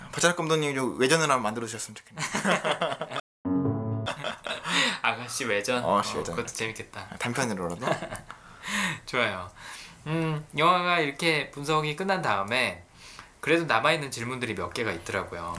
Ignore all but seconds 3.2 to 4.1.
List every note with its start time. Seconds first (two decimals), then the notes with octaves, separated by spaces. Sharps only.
3.45 F#2
3.55 C#3
3.65 A2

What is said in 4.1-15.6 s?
아가씨 외전. 어, 아가씨 외전. 그것도 재밌겠다. 단편으로라도. 좋아요. 음, 영화가 이렇게 분석이 끝난 다음에 그래도 남아있는 질문들이 몇 개가 있더라고요.